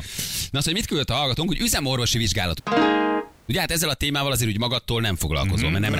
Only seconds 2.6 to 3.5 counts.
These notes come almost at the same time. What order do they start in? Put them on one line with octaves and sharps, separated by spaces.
G#3 A#3 D#4 G#4